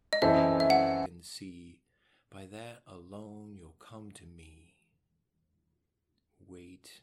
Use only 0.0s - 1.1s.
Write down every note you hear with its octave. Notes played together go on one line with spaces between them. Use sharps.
D#5
F#2 E3 C4 E4 A4 E5
E5
F#5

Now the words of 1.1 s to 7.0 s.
and see. By that alone you'll come to me. Wait,